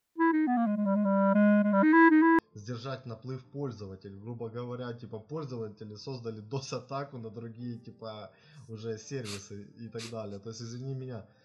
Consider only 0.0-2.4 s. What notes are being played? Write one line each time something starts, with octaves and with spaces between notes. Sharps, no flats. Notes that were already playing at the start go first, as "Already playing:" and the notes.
E4
D#4
B3
A#3
G#3
G#3
G3
G#3
G3
G#3
G#3
G3
D#4
E4
D#4
E4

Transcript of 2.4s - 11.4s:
сдержать наплыв пользователей. Грубо говоря, типа пользователи создали DOS-атаку на другие, типа, уже сервисы и так далее. То есть, извини меня,